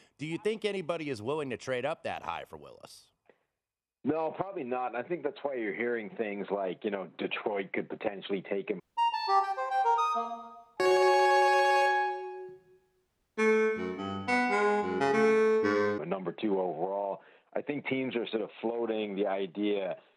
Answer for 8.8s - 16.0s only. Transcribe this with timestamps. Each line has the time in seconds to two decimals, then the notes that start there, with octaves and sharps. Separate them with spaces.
8.98 A#5
9.13 A5
9.28 G4
9.43 G5
9.57 C5
9.71 G5
9.85 A#4
9.98 D#6
10.16 A#3
10.80 F#4 C#5 G#5
13.38 A3
13.77 F#2
13.97 G2
14.28 B3
14.51 G#3
14.83 F#2
15.00 C#3
15.13 A3
15.63 G#2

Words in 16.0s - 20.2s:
a number two overall. I think teams are sort of floating the idea